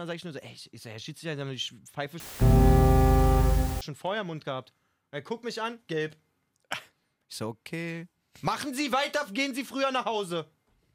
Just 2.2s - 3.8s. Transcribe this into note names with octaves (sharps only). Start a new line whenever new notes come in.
D#1 G#1 D#2 G#2 C3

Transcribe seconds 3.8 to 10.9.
schon vorher im Mund gehabt. Er guckt mich an, gelb. Ich so, okay. Machen Sie weiter, gehen Sie früher nach Hause.